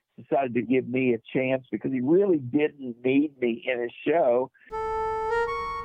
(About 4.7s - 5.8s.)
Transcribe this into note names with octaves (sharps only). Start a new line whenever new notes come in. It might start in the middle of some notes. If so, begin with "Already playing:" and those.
A4
A#4
C#6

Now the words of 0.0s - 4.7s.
decided to give me a chance because he really didn't need me in his show.